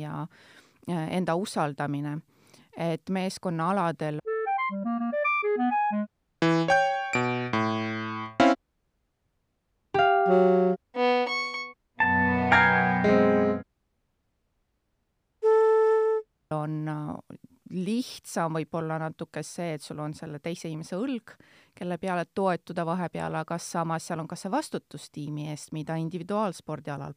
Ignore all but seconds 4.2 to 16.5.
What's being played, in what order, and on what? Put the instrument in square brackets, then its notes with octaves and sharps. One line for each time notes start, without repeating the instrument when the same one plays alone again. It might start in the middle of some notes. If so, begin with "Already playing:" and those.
[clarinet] A4
G5
C6
G3
A#3
A#3
D5
D6
G#4
B3
G#5
G#3
[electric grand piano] E3
C#5 G5 G6
B2 D7
A2
C4 C#4 E4 F5
[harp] G4 F5
[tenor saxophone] F#3
[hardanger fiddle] B3
C#6
[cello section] F#2 B2 B3 [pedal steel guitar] A5
[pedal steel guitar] G5 G#5 A#5 [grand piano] F6 G#6 C7
[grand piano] G#3 C4
[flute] A4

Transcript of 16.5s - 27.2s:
on lihtsam võib-olla natuke see, et sul on selle teise inimese õlg, kelle peale toetuda vahepeal, aga samas seal on ka see vastutus tiimi eest, mida individuaalspordialal